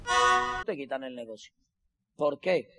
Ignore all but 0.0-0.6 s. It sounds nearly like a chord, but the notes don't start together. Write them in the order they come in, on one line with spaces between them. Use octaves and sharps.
B4 F#4 B3